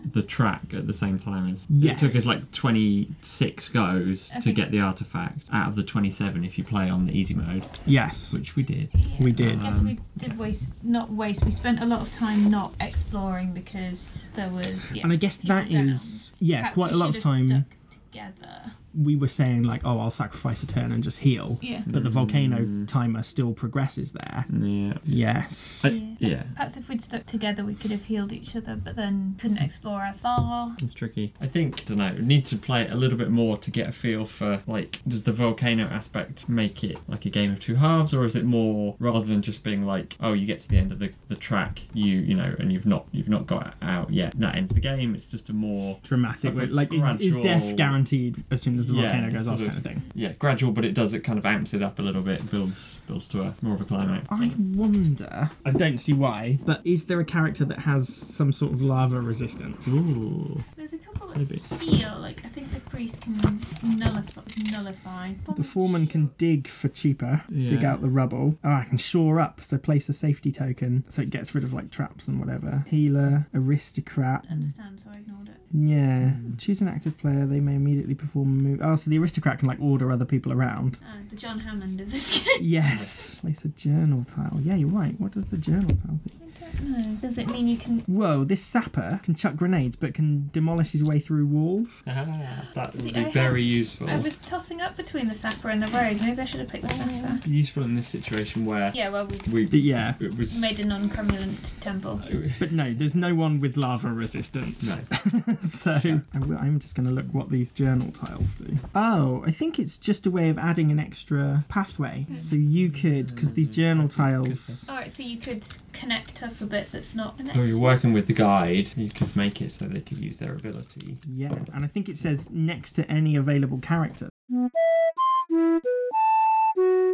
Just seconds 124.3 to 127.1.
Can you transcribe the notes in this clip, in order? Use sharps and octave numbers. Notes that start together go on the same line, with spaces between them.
B3
E5
C6
E4
B4
A5
F#4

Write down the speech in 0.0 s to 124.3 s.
the track at the same time as Yes. it took us like 26 goes to get the artifact out of the 27 if you play on the easy mode Yes. which we did We did. I guess we did waste, not waste. We spent a lot of time not exploring because there was. Yeah, And I guess that is that down. yeah, Perhaps quite a lot of time stuck together. We were saying, like, oh, I'll sacrifice a turn and just heal. Yeah. But the volcano mm. timer still progresses there. yeah Yes. I- yeah Perhaps if we'd stuck together, we could have healed each other, but then couldn't explore as far. it's tricky i think I don't know We need to play it a little bit more to get a feel for like does the volcano aspect make it like a game of two halves or is it more rather than just being like oh you get to the end of the, the track you you know and you've not you've not got out yet that ends the game it's just a more Dramatic. Like Like, is, is death guaranteed as soon as the Yeah, volcano goes off, sort kind of- of thing? yeah gradual but it does it kind of amps it up a little bit builds builds to a more of a climax I wonder. I don't see why, but is there a character that has some sort of lava resistance? Ooh. There's a couple that Maybe. feel like I think the priest can nullify. nullify. The foreman can dig for cheaper, dig out the rubble. Oh, I can shore up, so place a safety token, so it gets rid of like traps and whatever. Healer, aristocrat. understand, so I ignored it. Yeah. Hmm. Choose an active player, they may immediately perform a move. Oh, so the aristocrat can like order other people around. Uh, the John Hammond of this game. Yes. Place a journal tile. Yeah, you're right. What does the journal tile do? I don't know. Does it mean you can? Whoa, this sapper can chuck grenades but can demolish his way through walls. Ah, that See, would be I very have- useful. I was tossing up between the sapper and the rogue. Maybe I should have picked the sapper. Useful in this situation where Yeah, well, we we yeah. it was made a non-cromulent temple. But no, there's no one with lava resistance. no. so I will- I'm just going to look what these journal tiles do. Oh, I think it's just a way of adding an extra pathway. Hmm. So you could, because these journal hmm. tiles. All right, so you could connect up a bit that's not So connected. you're working with the guide. You could make it so they could use their ability. Yeah, and I think it says next to any available character.